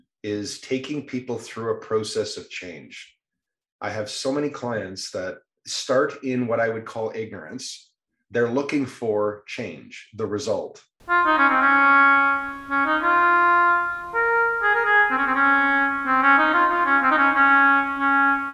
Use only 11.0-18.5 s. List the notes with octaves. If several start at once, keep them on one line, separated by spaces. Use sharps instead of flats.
F4
D#4
C#4
C4
C#4
C#4
D#4
F4
A#4
G#4
A#4
G#4
C4
C#4
C4
C#4
C4
C#4
D#4
F4
F4
C#4
C4
D#4
C#4
C#4
C#4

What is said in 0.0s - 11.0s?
is taking people through a process of change. I have so many clients that start in what I would call ignorance they're looking for change, the result,